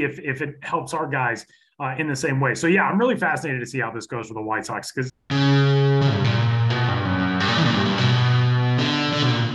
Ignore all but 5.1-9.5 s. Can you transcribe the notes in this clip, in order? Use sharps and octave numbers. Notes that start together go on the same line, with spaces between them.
C#3
C#3
G2
A#2
B2
G2
F#2
G2
A#2
E3
A#2
G2
G2
B2
D3
D3
B2
A#2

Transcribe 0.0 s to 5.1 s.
if if it helps our guys uh, in the same way. So yeah, I'm really fascinated to see how this goes for the White Sox because